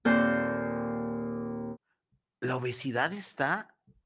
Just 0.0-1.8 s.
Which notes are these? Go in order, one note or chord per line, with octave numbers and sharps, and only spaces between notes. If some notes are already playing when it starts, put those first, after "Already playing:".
D#2 A#2 C4 A4 C5 G6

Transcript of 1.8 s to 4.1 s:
¿la obesidad está?